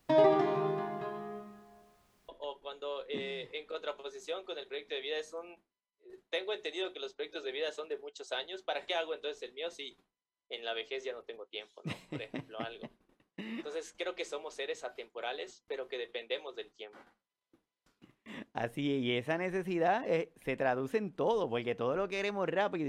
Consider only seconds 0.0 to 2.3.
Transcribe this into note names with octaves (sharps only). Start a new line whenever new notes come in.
D#3 D#4
G#4
G4
G#3
F4
D#3
G#3
G#3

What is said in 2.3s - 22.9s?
O cuando eh, en contraposición con el proyecto de vida es un, tengo entendido que los proyectos de vida son de muchos años, ¿para qué hago entonces el mío si en la vejez ya no tengo tiempo, ¿no? Por ejemplo, algo. Entonces creo que somos seres atemporales, pero que dependemos del tiempo. Así y esa necesidad eh, se traduce en todo, porque todo lo queremos rápido.